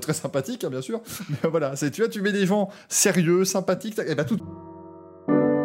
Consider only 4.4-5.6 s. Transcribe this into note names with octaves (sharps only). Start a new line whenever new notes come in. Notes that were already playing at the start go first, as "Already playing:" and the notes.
Already playing: F#2 E3
D3 B3 D4 A4